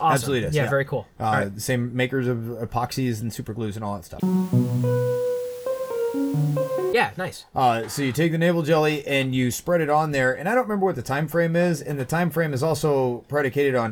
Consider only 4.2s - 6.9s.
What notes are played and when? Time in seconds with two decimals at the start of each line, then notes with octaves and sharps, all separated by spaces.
4.23 F#3
4.53 B2
4.84 B4
5.66 C5
5.90 A#4
6.14 C#4
6.34 D3
6.57 C5
6.78 F#4